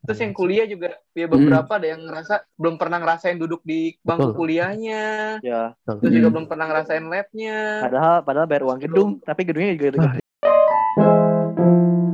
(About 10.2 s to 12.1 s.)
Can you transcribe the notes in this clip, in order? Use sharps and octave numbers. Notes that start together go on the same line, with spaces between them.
D5 D#5 C6
A5 B5
E3 G#3 E4 C5 E5
F3 E4